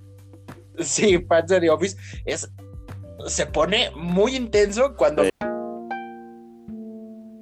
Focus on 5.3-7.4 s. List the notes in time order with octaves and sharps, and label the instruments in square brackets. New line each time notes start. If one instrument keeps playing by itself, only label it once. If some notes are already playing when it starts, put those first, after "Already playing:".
[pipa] G#3 [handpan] A#3 F4
[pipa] G5
[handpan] A3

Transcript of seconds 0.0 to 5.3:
Sí, fans de The Office, es, se pone muy intenso cuando Sí.